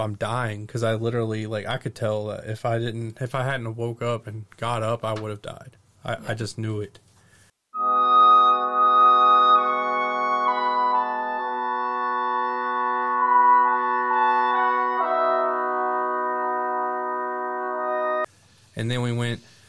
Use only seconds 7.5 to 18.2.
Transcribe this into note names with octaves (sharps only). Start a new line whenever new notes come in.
G#3 B3 F#4 D#6
D#6
C#6
B5
A5
B3 F#4
B5
A5
A5
F#5
B3 D#4 F#4 E5
D#5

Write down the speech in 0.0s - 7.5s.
I'm dying." Because I literally, like, I could tell that if I didn't, if I hadn't woke up and got up, I would have died. I, I just knew it.